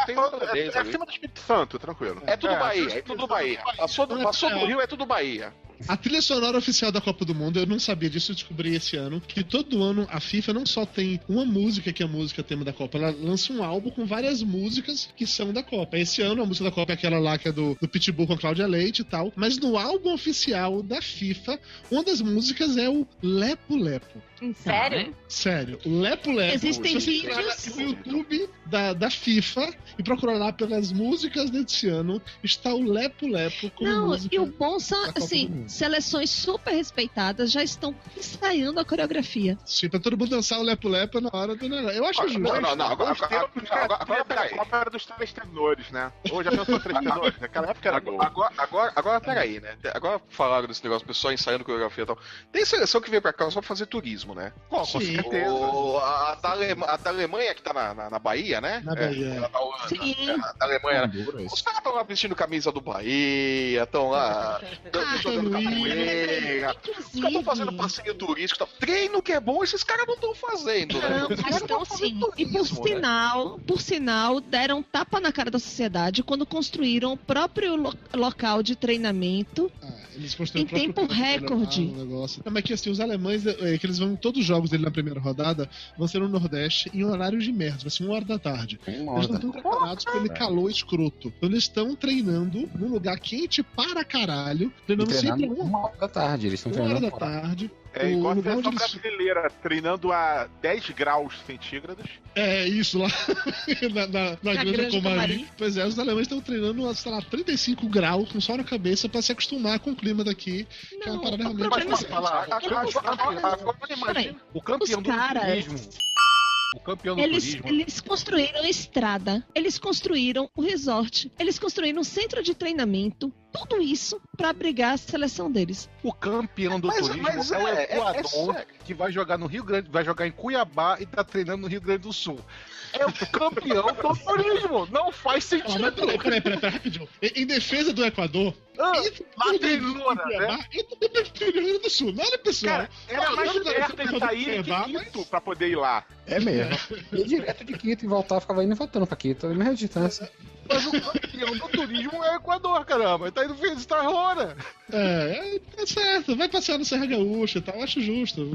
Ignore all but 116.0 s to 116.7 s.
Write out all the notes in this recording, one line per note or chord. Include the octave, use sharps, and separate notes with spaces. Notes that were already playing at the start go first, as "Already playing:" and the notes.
Already playing: F#7
D6 F6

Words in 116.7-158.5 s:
O campeão do Eles, turismo. eles construíram a estrada, eles construíram o resort, eles construíram um centro de treinamento, tudo isso pra abrigar a seleção deles. O campeão do Mas- turismo mas é, o é, é- é Equador, sério. que vai jogar no Rio Grande, vai jogar em Cuiabá e tá treinando no Rio Grande do Sul. É o campeão do turismo. Não faz Ah, sentido. mas peraí, peraí, peraí, rapidinho. Em defesa do Equador, Ah, entre lá tem do né? Cuiabá e também prefiro Rio Grande do Sul. Nada pessoal. Cara, era Ah, mais não, não, perto não, de sair Quito pra poder ir lá. É mesmo. Ia direto de Quito e voltava, ficava indo e voltando pra Quito. A mesma distância. Mas o campeão do turismo é o Equador, caramba. Ele tá indo visitar a hora. É, é, tá certo. Vai passear no Serra Gaúcha e tal. Acho justo.